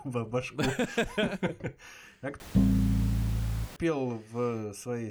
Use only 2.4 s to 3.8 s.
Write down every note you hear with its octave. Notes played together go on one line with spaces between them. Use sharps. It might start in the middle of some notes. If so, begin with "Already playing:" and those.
A1 G3 C4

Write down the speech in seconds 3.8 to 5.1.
пел в своей